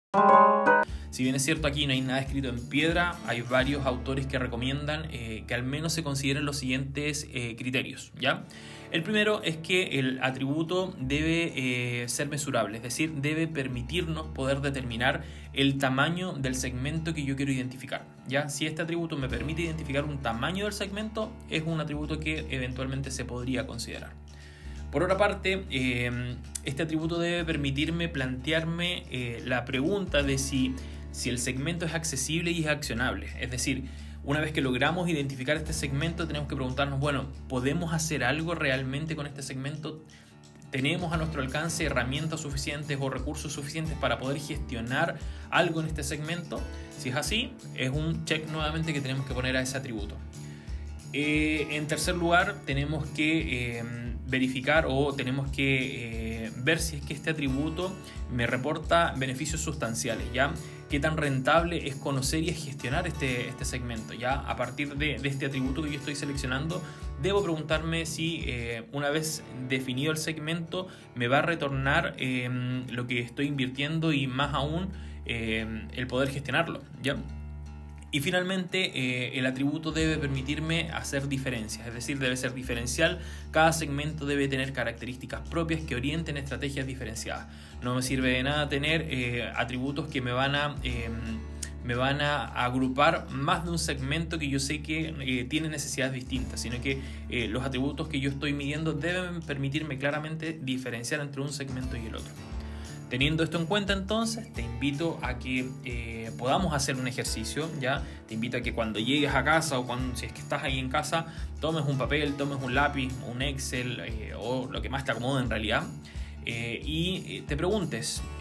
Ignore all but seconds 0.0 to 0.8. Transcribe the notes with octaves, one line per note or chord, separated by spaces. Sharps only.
G3 G#3
G#3 C#5
D#4 B4